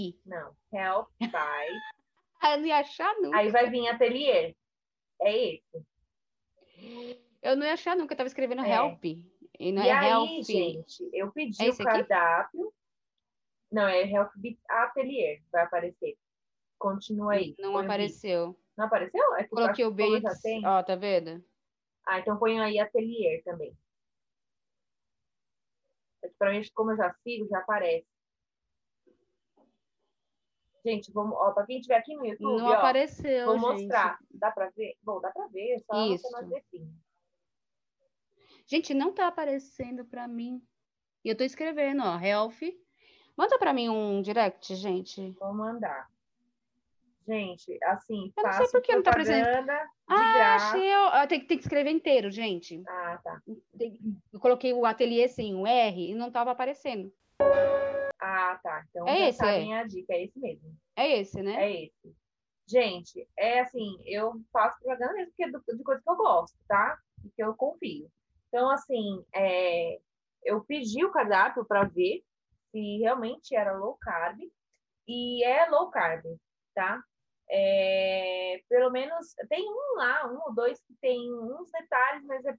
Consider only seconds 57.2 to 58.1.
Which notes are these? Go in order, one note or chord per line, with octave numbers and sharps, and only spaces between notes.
C#5